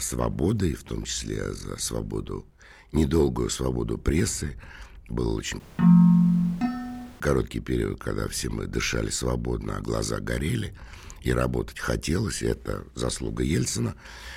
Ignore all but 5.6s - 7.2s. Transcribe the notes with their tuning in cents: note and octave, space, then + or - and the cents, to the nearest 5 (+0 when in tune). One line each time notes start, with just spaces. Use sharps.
F3 +0 A3 +5
B3 +0 F#5 +0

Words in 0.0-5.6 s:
свободу, и в том числе за свободу, недолгую свободу прессы. Был очень